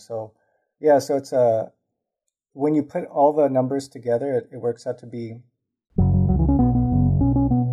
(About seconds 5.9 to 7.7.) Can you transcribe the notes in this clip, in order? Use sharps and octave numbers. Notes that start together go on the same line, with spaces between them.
F#1 F#2 C#3 F#3
F#3
C#2 C#3 F#3
E3
C#4
B1 B2 B3
B3
F#1 F#2 C#3
B1 B2 C#4
C#4
B2 B3